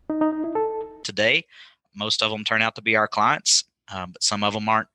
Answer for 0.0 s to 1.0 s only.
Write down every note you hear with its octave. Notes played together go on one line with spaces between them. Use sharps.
D#4
D#4
D#4
E4
A4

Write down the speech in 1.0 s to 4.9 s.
today most of them turn out to be our clients um, but some of them aren't